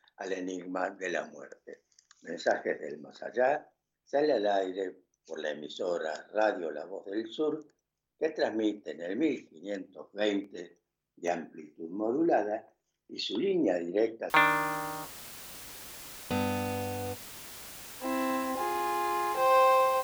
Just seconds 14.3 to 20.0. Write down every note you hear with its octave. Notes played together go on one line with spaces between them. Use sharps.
D#3 D4
G2 B3
C4 E4
F4 G#4
C5 G5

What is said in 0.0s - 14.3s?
al enigma de la muerte. Mensajes del más allá sale al aire por la emisora Radio La Voz del Sur, que transmite en el 1520 de amplitud modulada y su línea directa